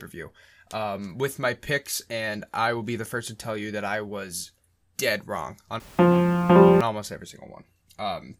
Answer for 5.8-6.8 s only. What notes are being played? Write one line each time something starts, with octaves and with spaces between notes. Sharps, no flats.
F3
F3
G3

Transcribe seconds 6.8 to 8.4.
almost every single one. Um,